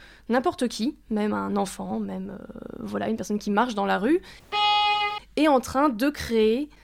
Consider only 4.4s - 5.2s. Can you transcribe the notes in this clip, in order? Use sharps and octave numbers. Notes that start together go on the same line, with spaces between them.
G#4